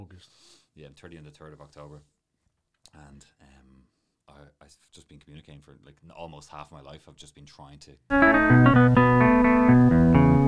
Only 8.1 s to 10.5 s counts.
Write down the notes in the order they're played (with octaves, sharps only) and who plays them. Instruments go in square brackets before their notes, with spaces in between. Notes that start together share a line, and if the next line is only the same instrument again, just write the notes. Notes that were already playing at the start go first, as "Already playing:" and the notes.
Already playing: [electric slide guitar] C#4
A3 E4
D#4
B2
C#4
B2 B3
B2 B3
A3
A3
B2
E2
C#3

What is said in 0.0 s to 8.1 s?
August. Yeah, I'm 30 on the 3rd of October. And um, I, I've just been communicating for like n- almost half my life. I've just been trying to